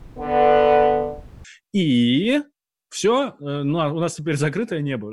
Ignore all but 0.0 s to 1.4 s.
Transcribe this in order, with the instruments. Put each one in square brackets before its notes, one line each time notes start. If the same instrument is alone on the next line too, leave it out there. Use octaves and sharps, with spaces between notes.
[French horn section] D3 B3